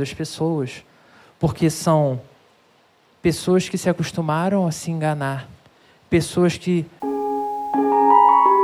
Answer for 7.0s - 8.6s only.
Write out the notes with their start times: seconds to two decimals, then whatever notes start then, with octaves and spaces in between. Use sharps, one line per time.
7.02 C#4 G#4 G#5
7.74 C#4 G#4 G#5
7.92 A#5
8.10 B5
8.29 C#6
8.46 G4 B5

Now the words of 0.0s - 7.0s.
as pessoas, porque são pessoas que se acostumaram a se enganar, pessoas que